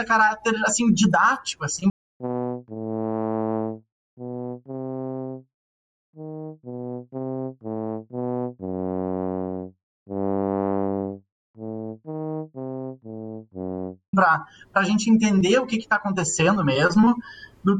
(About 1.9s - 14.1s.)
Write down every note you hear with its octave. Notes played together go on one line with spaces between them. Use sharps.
B2
A2
B2
C3
D#3
B2
C3
A2
B2
F#2
G2
A2
D#3
C3
A2
F#2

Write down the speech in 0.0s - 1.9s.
caráter, assim, didático, assim,